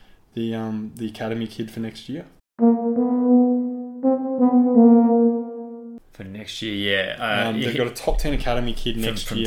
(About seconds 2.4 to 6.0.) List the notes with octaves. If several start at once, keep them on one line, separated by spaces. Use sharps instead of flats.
A#3
B3
C4
B3
A#3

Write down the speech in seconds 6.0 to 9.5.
For next year, yeah. Uh, Um, they've got a top ten academy kid from, next from year.